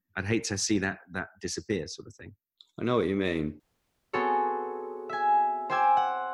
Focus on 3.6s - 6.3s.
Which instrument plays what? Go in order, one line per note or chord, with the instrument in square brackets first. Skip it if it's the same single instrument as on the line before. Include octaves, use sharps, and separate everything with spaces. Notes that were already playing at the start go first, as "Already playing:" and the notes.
[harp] B3 C4 F#4 G#4 A4 C#5
E5 G#5
C5 G5 G#5 D6 E6 G#6
F#5